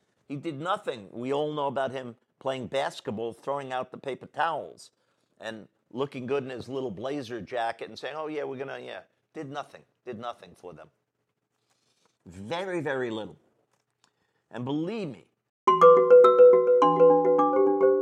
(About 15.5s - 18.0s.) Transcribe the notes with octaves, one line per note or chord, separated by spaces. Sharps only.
F#4 C6
B4 D6
F#4
B4
F#4 E6
B4
F#4
B4
D4 C6
F#4 B4
D4
F#4 B4
D4 D6
G4 C5
D4
G4 C5